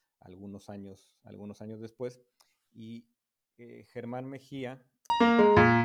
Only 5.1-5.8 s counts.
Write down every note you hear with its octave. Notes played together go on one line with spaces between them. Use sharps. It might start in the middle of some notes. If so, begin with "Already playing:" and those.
Already playing: A#5
A#3
G#3
A#2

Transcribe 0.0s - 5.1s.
algunos años, algunos años después. Y Germán Mejía